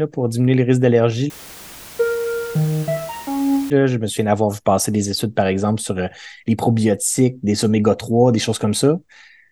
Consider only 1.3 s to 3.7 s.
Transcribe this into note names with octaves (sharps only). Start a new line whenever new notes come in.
A#4
D#3
E5
A#5
C#4